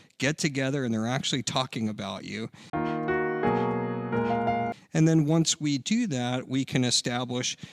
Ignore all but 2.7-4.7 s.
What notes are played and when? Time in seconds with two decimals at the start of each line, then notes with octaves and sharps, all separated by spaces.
2.73 D#3 A#3 F4
3.08 F#4
3.43 B2 F#3 A#3 G#4
4.12 A#2 G#3 A#4
4.30 F5
4.47 F5